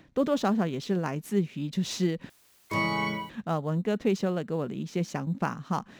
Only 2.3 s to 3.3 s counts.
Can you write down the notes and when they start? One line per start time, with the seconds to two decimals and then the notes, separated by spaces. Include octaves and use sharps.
2.71 E2 A2 C#3 G#3 B5 C#6